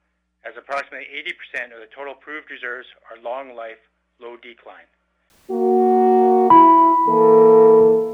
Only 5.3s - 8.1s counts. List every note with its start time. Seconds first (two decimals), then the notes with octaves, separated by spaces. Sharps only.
5.50 A#3 F#4
6.50 E4 B5
7.08 E3 A#3 A4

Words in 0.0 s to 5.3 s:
as approximately 80% of the total proved reserves are long life, low decline,